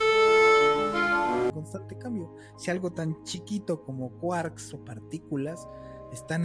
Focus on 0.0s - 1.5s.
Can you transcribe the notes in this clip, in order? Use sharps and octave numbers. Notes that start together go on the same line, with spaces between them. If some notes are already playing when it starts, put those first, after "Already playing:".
Already playing: A4
G#3
F4
D4
D3
G#3
F4
D4
B2